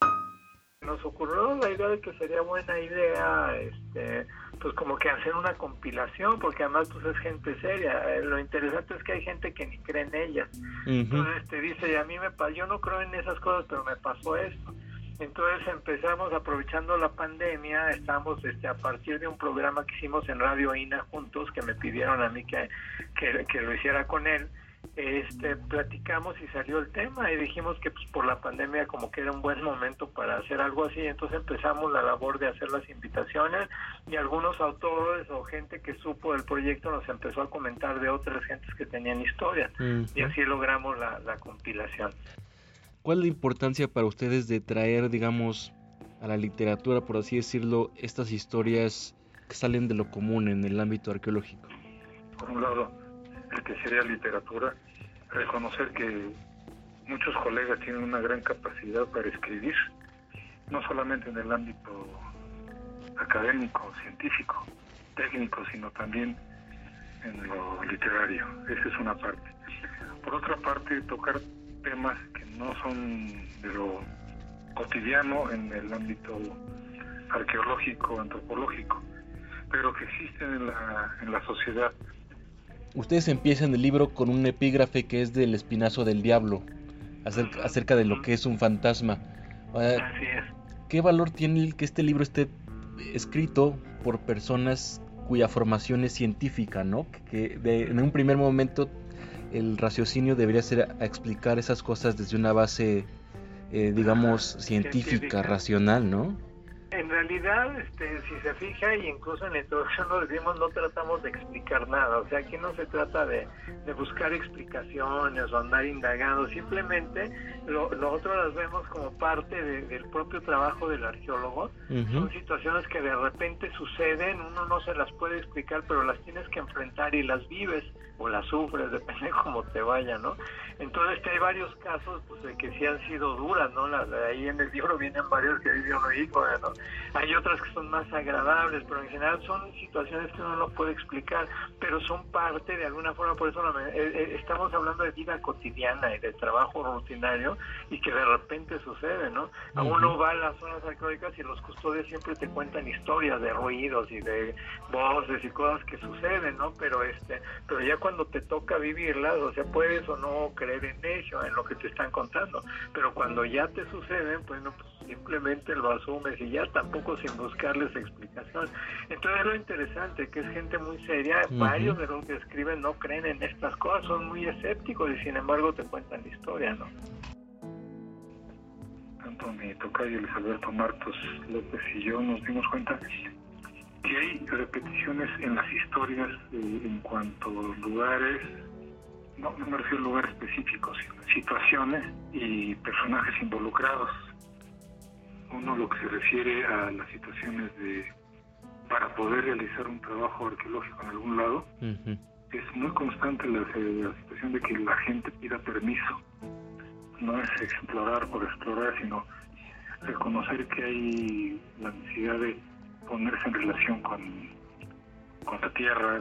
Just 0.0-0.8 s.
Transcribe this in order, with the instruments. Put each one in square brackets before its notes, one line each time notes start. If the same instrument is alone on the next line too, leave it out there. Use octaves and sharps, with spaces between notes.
[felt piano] D#6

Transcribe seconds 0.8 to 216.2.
nos ocurrió la idea de que sería buena idea este pues como que hacer una compilación porque además pues es gente seria. Lo interesante es que hay gente que ni cree en ellas. Entonces te dice y a mí me pasó yo no creo en esas cosas pero me pasó esto entonces empezamos aprovechando la pandemia, estamos este, a partir de un programa que hicimos en Radio INA juntos, que me pidieron a mí que, que, lo hiciera con él, este, platicamos y salió el tema y dijimos que pues, por la pandemia como que era un buen momento para hacer algo así, entonces empezamos la labor de hacer las invitaciones y algunos autores o gente que supo del proyecto nos empezó a comentar de otras gentes que tenían historias y así logramos la, la compilación. ¿Cuál es la importancia para ustedes de traer, digamos, a la literatura, por así decirlo, estas historias que salen de lo común en el ámbito arqueológico? Por un lado, el que sería literatura, reconocer que muchos colegas tienen una gran capacidad para escribir, no solamente en el ámbito académico, científico, técnico, sino también en lo literario. Esa es una parte. Por otra parte, tocar temas que no son de lo cotidiano en el ámbito arqueológico, antropológico, pero que existen en la, en la sociedad. Ustedes empiezan el libro con un epígrafe que es del espinazo del diablo, acerca, acerca de lo que es un fantasma. Así es. ¿Qué valor tiene que este libro esté escrito por personas cuya formación es científica, ¿no? Que en un primer momento el raciocinio debería ser a explicar esas cosas desde una base, eh, digamos, científica, racional, ¿no? En realidad, este, si se fija, y incluso en la introducción lo decimos, no tratamos de explicar nada. O sea, aquí no se trata de, buscar explicaciones o andar indagando. Simplemente lo, otro las vemos como parte del propio trabajo del arqueólogo. Son situaciones que de repente suceden, uno no se las puede explicar, pero las tienes que enfrentar y las vives o las sufres, depende de cómo te vaya, ¿no? Entonces que hay varios casos pues, de que sí han sido duras, ¿no? ahí en el libro vienen varios que dicen, bueno, Hay otras que son más agradables, pero en general son situaciones que uno no puede explicar, pero son parte de alguna forma, por eso eh, eh, estamos hablando de vida cotidiana y de trabajo rutinario y que de repente sucede, ¿no? A uno va a las zonas arqueológicas y los custodios siempre te cuentan historias de ruidos y de voces y cosas que suceden, ¿no? Pero este, pero ya cuando te toca vivirlas, o sea, puedes o no creer en ello, en lo que te están contando, pero cuando ya te suceden, pues no, pues simplemente lo asumes y ya tampoco sin buscarles explicación. Entonces lo interesante que es gente muy seria, varios de los que escriben no creen en estas cosas, son muy escépticos y sin embargo te cuentan la historia, ¿no? Tanto mi tocayo Luis Alberto Martos López y yo nos dimos cuenta que hay repeticiones en las historias eh, en cuanto a lugares, no, no me refiero a lugares específicos, sino situaciones y personajes involucrados uno lo que se refiere a las situaciones de para poder realizar un trabajo arqueológico en algún lado, es muy constante la, situación de que la gente pida permiso. No es explorar por explorar, sino reconocer que hay la necesidad de ponerse en relación con, con la tierra,